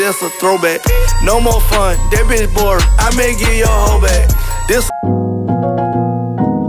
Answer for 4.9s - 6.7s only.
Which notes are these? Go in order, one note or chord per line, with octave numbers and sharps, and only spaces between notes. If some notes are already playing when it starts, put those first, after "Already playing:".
Already playing: F5 G#5
G#2 F#3 B3
A#2 F3 B3 F5 G#5
C#5 F5
F5 G#5
A#2 F3 B3
F2 D#3 G#3 B3 F#5 A#5